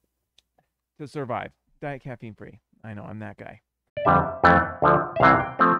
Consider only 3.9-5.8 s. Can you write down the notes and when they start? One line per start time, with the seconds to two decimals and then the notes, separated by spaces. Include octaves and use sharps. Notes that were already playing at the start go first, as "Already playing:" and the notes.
3.97 D5
4.05 F2 D3 G3 E5
4.44 F2 E3 A3
4.82 D2 D3 F3
5.16 E5
5.20 C2 C3 E3 F5
5.40 G5
5.59 F3 A3 C4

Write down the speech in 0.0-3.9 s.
to survive. Diet caffeine free. I know I'm that guy.